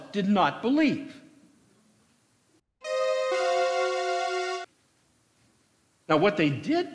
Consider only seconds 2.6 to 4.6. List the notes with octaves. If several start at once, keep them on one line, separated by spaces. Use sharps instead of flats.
C5 D#5
F#4 F5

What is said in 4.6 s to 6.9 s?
Now, what they did